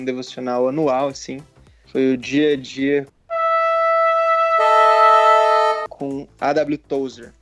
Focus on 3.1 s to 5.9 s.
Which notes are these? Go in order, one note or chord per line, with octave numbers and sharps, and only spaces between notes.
E5
A4 D#5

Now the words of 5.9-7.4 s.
com a W. Tozer.